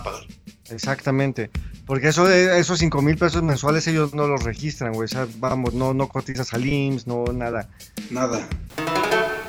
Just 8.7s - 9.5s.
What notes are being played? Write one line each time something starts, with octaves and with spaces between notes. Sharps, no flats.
D#3
E3
F#3
G#3
F#3 A3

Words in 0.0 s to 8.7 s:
pagar. Exactamente. Porque eso esos 5 mil pesos mensuales ellos no los registran, güey. O sea, vamos, no, no cotizas al IMSS, no nada. Nada.